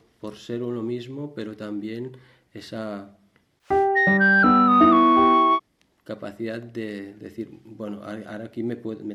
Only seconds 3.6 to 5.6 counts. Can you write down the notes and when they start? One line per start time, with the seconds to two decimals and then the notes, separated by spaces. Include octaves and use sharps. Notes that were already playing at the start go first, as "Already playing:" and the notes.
3.70 G4
3.95 A#6
4.07 G3
4.20 G6
4.43 B3 E6
4.68 D#6
4.81 E4
4.92 C#6
5.16 G4